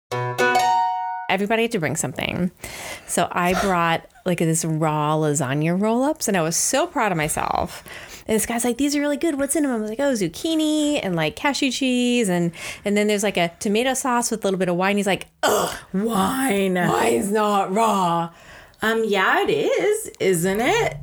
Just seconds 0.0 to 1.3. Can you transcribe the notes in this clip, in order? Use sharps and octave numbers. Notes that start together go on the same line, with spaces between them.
B2
B3 F#4
F#5 A#5